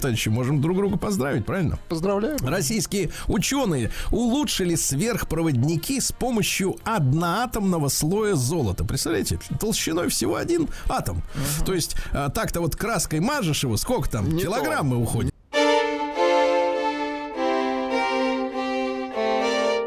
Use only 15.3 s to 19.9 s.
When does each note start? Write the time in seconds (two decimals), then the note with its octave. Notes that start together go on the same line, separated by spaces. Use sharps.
15.54 D4 A4 A#4 D5
16.13 D4 F4 A4 C5
16.74 D4 A4
17.33 C4 E4 G4
17.93 C4 G4 A#4
18.52 C4 G4
19.12 A3 C4 G4 C5
19.42 A#4 D5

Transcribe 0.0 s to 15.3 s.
Товарищи, можем друг друга поздравить, правильно? Поздравляю. Российские ученые улучшили сверхпроводники с помощью одноатомного слоя золота. Представляете, толщиной всего один атом. То есть а, так-то вот краской мажешь его, сколько там, Не килограммы то, уходят.